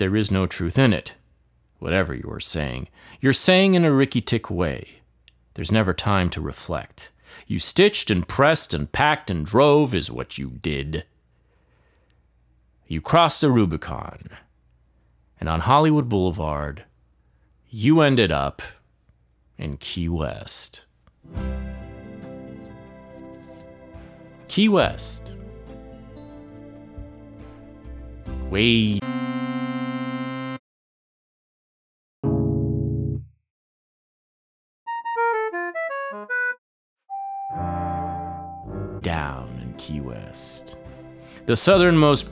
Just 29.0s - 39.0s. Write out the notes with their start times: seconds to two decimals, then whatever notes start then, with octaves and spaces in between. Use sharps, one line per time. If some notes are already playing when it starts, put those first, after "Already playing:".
29.02 C3 B3 C4
32.24 D#2 A2 C#3
34.87 A#5
35.05 A#5
35.17 A#4
35.33 A4
35.53 F4
35.75 E5
35.89 C#5
36.12 G#3
36.30 B4
37.10 G5
37.53 F2 D3
38.65 G#1 G2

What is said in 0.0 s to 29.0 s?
there is no truth in it. Whatever you are saying, you're saying in a Ricky Tick way. There's never time to reflect. You stitched and pressed and packed and drove, is what you did. You crossed the Rubicon, and on Hollywood Boulevard, you ended up in Key West. Key West. Way